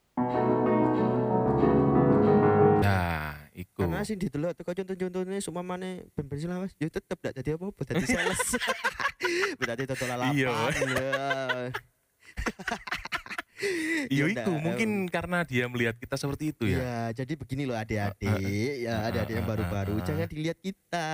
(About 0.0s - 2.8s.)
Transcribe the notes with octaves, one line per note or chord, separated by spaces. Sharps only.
B2
A3 D#4 F#4
B2
A3 D#4 F#4
B2
F#3 A3
B2
F#3 A3
C#2
C#3 E3 B3 F#4
C#2
C#3 E3 B3 F#4
G#2
D#3 G#3
G#2
D#3 G#3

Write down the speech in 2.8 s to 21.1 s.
Nah, iku. Karena sing didelok teko contoh-contohnya semua mana ben-ben sih lawas, ya tetep gak dadi apa-apa, dadi sales. Berarti total lalapan. Iya. ya. Iya Ya itu mungkin karena dia melihat kita seperti itu ya. Ya, jadi begini loh adik-adik, ya adik-adik yang Ah, ah, baru-baru, ah, jangan dilihat kita.